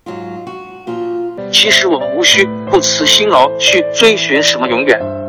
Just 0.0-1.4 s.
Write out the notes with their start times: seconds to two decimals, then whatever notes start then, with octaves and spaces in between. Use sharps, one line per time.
0.06 G#2 F#3 F4
0.47 F#4
0.87 A#2 F3 F4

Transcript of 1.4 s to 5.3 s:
其实我们无需不辞辛劳去追寻什么永远，